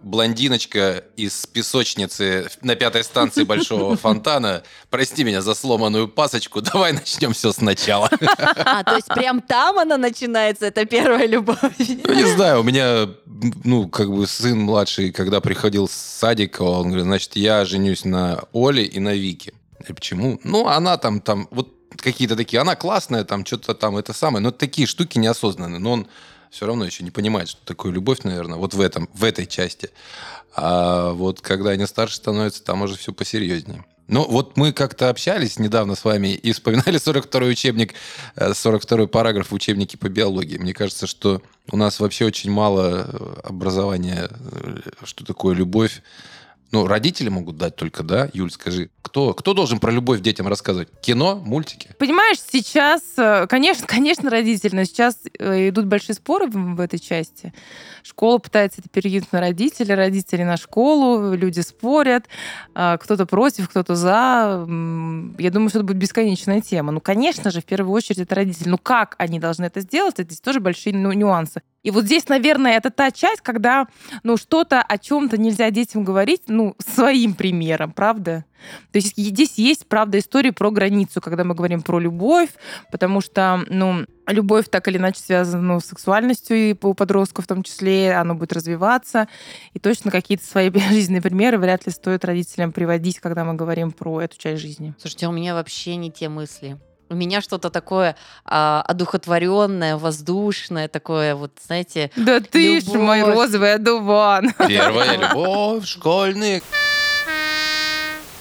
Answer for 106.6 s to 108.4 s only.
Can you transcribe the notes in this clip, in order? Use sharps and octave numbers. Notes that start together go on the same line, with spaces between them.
D5
D#4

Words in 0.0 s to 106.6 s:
блондиночка из песочницы на пятой станции Большого фонтана. Прости меня за сломанную пасочку, давай начнем все сначала. А, то есть прям там она начинается, это первая любовь? Ну, не знаю, у меня, ну, как бы сын младший, когда приходил с садика, он говорит, значит, я женюсь на Оле и на Вике. И почему? Ну, она там, там, вот какие-то такие, она классная, там, что-то там, это самое, но такие штуки неосознанные. Но он все равно еще не понимает, что такое любовь, наверное, вот в этом, в этой части. А вот когда они старше становятся, там уже все посерьезнее. Ну, вот мы как-то общались недавно с вами и вспоминали 42-й учебник, 42-й э, параграф в учебнике по биологии. Мне кажется, что у нас вообще очень мало э, образования, э, что такое любовь. Ну, родители могут дать только, да? Юль, скажи, кто, кто должен про любовь детям рассказывать? Кино, мультики? Понимаешь, сейчас, э, конечно, конечно, родители, но сейчас э, идут большие споры в, этой части. Школа пытается это перекинуть на родителей, родители на школу, люди спорят, а, кто-то против, кто-то за. Я думаю, что это будет бесконечная тема. Ну, конечно же, в первую очередь это родители. Ну, как они должны это сделать, это здесь тоже большие ну, нюансы. И вот здесь, наверное, это та часть, когда ну, что-то о чем-то нельзя детям говорить, ну, своим примером, правда? То есть здесь есть, правда, история про границу, когда мы говорим про любовь, потому что, ну, любовь так или иначе связана ну, с сексуальностью и у подростков в том числе, оно будет развиваться. И точно какие-то свои жизненные примеры вряд ли стоит родителям приводить, когда мы говорим про эту часть жизни. Слушайте, у меня вообще не те мысли у меня что-то такое а, одухотворенное, воздушное, такое вот, знаете, Да ты любовь. ж мой розовый одуван. Первая любовь, школьные